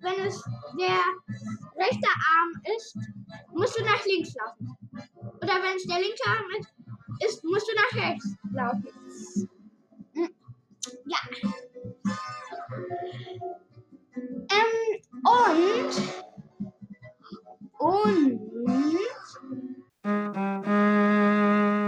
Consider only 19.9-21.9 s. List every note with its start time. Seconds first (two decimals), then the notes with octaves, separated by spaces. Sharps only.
20.05 G#3
20.34 G3
20.64 G#3